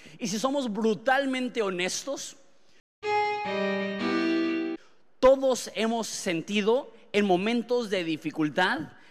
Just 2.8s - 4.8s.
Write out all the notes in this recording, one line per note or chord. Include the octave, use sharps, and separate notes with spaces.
G#4
G3 D#5
B3 E4 G4